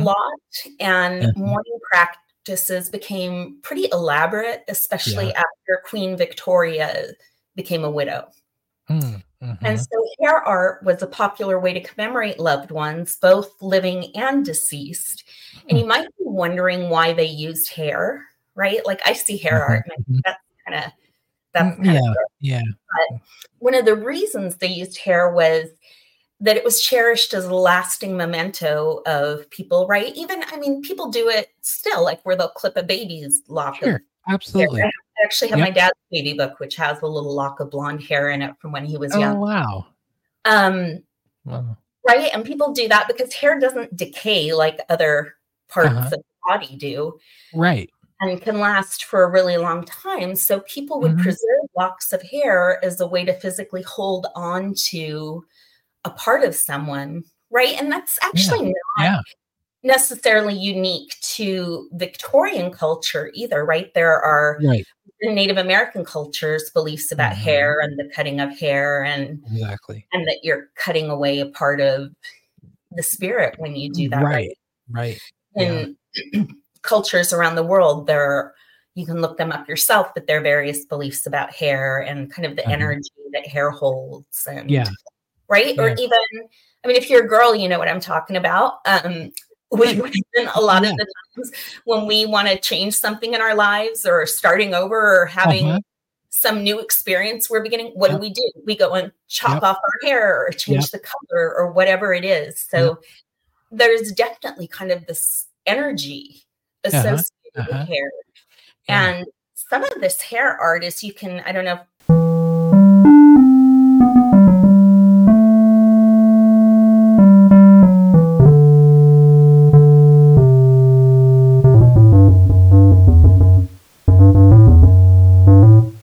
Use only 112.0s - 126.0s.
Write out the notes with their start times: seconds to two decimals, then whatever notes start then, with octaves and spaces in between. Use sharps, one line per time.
112.09 E3
112.72 G3
113.05 D4
113.36 C4
114.00 B3
114.16 B3
114.33 G3
114.47 F#3
114.63 G3
115.27 A3
117.18 G3
117.51 G3
117.83 F#3
118.14 E3
118.40 C3
118.45 D3
119.73 D3
120.37 C3
121.64 C3
121.74 A2
121.81 B2
121.96 A2
122.12 G2
122.28 F#2
122.49 F#2
122.71 G2
122.92 F#2
123.07 E2
123.24 F#2
123.40 F#2
124.08 F#2
124.19 G2
124.35 G2
124.51 A2
124.67 E2
124.82 F#2
125.47 G2
125.62 A2